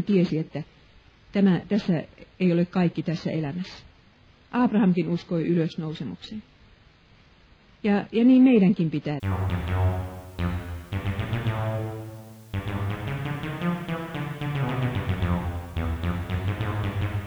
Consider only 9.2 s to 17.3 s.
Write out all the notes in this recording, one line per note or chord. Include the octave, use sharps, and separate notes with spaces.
G2
F#2
F2
F#2
F2
G2
G2
A2
A#2
A2
G2
G#2
G2
G#2
C#3
D3
D#3
F3
E3
D3
D3
C#3
B2
C3
B2
G2
F#2
F2
E2
F2
F#2
G#2
A2
G#2
G2
G#2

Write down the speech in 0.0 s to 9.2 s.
tiesi, että tämä, tässä ei ole kaikki tässä elämässä. Abrahamkin uskoi ylösnousemukseen. Ja, ja niin meidänkin pitää